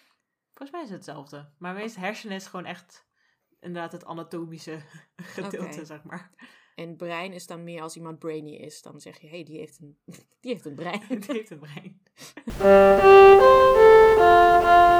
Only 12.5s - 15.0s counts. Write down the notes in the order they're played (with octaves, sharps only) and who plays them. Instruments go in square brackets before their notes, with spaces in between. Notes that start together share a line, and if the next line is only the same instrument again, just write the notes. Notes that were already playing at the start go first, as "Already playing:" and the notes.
[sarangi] G3
G4
C5
A4
F4
F4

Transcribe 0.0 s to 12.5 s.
Volgens mij is het hetzelfde. Maar hersenen is gewoon echt inderdaad het anatomische gedeelte, zeg maar. En brein is dan meer als iemand brainy is. Dan zeg je, hé, hey, die, heeft een, die heeft een brein. Het heeft een brein.